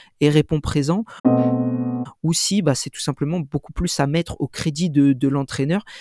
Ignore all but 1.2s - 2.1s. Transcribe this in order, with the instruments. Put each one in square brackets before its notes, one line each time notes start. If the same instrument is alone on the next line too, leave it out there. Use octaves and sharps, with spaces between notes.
[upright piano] B2 A3 C4 D#5